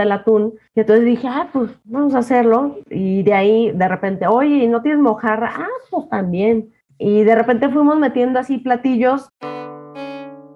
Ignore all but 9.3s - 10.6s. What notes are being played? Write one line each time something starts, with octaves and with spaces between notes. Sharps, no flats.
D3 B3
C#4